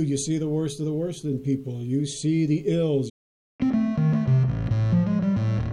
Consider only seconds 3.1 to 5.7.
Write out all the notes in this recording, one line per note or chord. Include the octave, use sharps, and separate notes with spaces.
C4
A3
D#3
A3
C3
A1
A2
F3
G#3
G3
A2
D#1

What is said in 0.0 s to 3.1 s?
You see the worst of the worst in people. You see the ills.